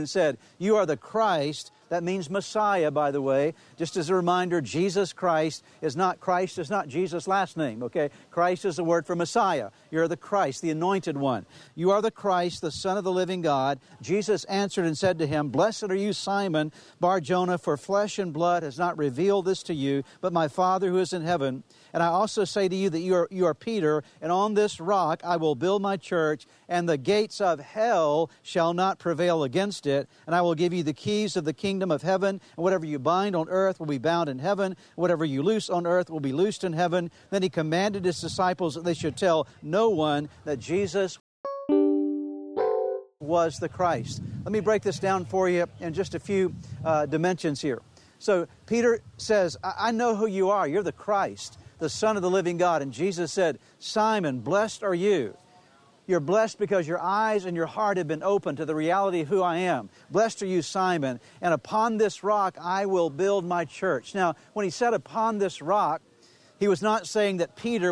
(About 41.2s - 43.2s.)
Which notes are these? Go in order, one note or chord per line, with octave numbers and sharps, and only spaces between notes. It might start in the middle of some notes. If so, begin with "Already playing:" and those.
C#5
D4 G4
G4 A4 B4 C5 F#5